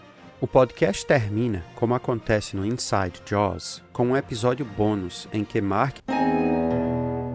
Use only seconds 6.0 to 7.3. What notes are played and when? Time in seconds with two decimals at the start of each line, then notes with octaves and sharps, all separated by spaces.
6.08 E2 C4 D#4 G#5
6.70 B2